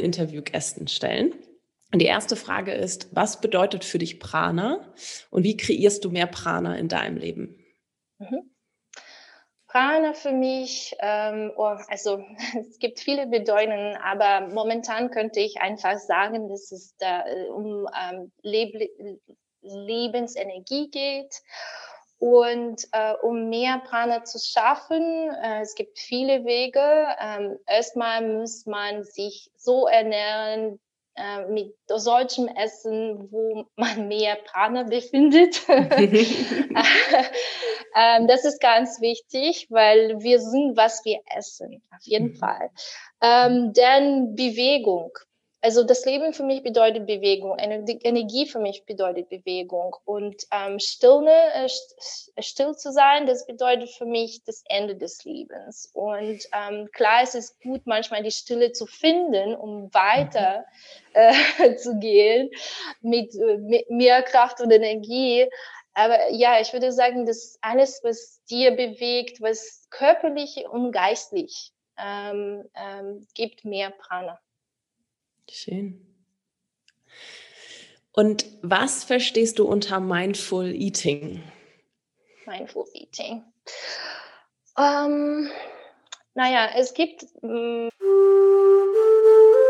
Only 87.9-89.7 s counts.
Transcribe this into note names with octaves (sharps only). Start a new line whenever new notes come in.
G4
A4
A4
C5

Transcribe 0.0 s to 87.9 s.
Interviewgästen stellen. Und die erste Frage ist, was bedeutet für dich Prana und wie kreierst du mehr Prana in deinem Leben? Mhm. Prana für mich, ähm, oh, also es gibt viele Bedeutungen, aber momentan könnte ich einfach sagen, dass es da äh, um ähm, Leb Lebensenergie geht und äh, um mehr Prana zu schaffen, äh, es gibt viele Wege. Ähm, erstmal muss man sich so ernähren, äh, mit solchem Essen, wo man mehr Prana befindet. ähm, das ist ganz wichtig, weil wir sind, was wir essen, auf jeden mhm. Fall. Ähm, dann Bewegung. Also das Leben für mich bedeutet Bewegung, Energie für mich bedeutet Bewegung und ähm, Stille, äh, still zu sein, das bedeutet für mich das Ende des Lebens. Und ähm, klar, es ist gut, manchmal die Stille zu finden, um weiter äh, zu gehen mit, äh, mit mehr Kraft und Energie. Aber ja, ich würde sagen, dass alles, was dir bewegt, was körperlich und geistlich ähm, ähm, gibt mehr Prana. Schön. Und was verstehst du unter Mindful Eating? Mindful Eating. Ähm, naja, es gibt mh, hm,